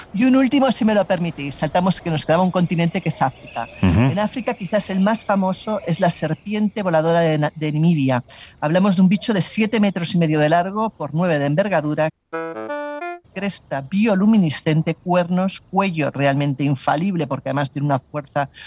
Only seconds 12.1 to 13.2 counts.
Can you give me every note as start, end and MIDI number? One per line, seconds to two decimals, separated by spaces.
12.33 12.53 52
12.54 12.64 45
12.68 13.00 62
13.01 13.14 65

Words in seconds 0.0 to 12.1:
Y un último, si me lo permitís, saltamos que nos quedaba un continente que es África. Ujú. En África quizás el más famoso es la serpiente voladora de, Na- de Namibia. Hablamos de un bicho de 7 metros y medio de largo por 9 de envergadura,